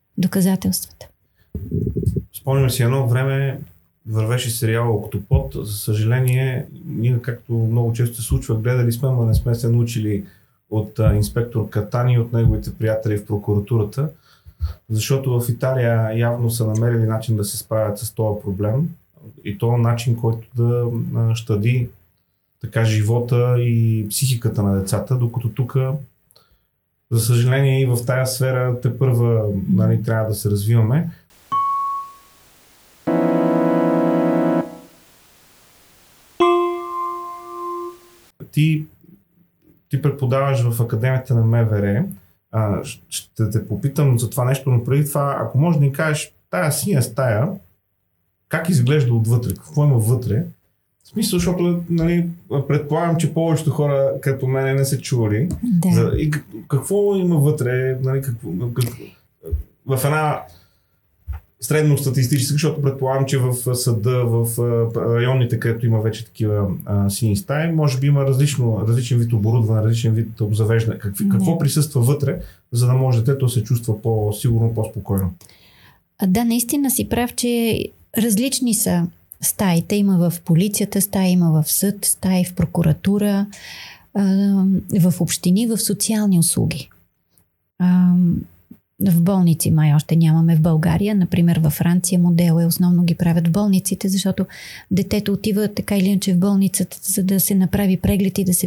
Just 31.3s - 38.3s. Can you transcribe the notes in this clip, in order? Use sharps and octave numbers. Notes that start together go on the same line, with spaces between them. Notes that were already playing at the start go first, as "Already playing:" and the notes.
C#6
E3 F3 B3 C#4 D#4 E4
F4 C6 D6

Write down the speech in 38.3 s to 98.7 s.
Ти, ти преподаваш в Академията на МВР. А, ще те попитам за това нещо, но преди това, ако може да ни кажеш тая синя стая, как изглежда отвътре, какво има вътре. В смисъл, защото нали, предполагам, че повечето хора като мене не се чували. Да. За, и какво има вътре, нали, какво, какво, в една средно статистически, защото предполагам, че в съда, в районите, където има вече такива а, сини стаи, може би има различно, различен вид оборудване, различен вид обзавеждане. Какви, какво присъства вътре, за да може детето да се чувства по-сигурно, по-спокойно? А, да, наистина си прав, че различни са стаите. Има в полицията стаи, има в съд, стаи в прокуратура, в общини, в социални услуги. В болници май още нямаме в България. Например, във Франция модел е основно ги правят в болниците, защото детето отива така или иначе в болницата, за да се направи преглед и да се